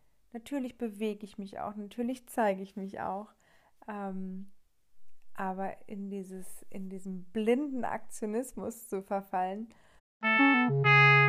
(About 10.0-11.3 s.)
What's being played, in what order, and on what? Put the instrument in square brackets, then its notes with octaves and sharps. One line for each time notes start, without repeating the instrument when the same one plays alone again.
[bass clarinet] A3 [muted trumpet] A4
[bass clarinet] C#4
B3
C#3
[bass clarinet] C#3 [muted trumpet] G#4